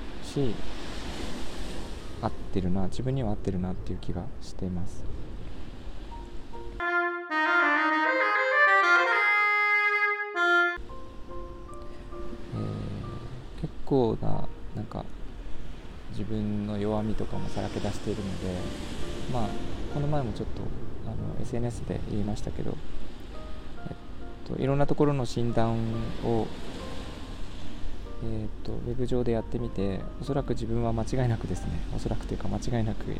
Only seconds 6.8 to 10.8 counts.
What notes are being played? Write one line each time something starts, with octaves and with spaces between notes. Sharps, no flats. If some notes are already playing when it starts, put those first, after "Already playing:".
Already playing: F4
D#4
F4
D4
D#4
D#4
C5
G#4
C5
D5
G4
F4
C5
A#4
G#4
F4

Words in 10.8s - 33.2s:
えー結構ななんか自分の弱みとかもさらけ出しているのでまあこの前もちょっと あの SNS で言いましたけど と、いろんなところの診断を、えーと、ウェブ上でやってみておそらく自分は間違いなくですねおそらくというか間違いなく